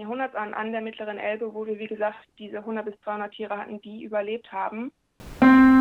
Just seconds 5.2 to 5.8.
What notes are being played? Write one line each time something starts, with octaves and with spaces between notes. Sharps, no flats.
C4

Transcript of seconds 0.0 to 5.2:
Jahrhunderts an, an der mittleren Elbe, wo wir, wie gesagt, diese 100 bis 200 Tiere hatten, die überlebt haben.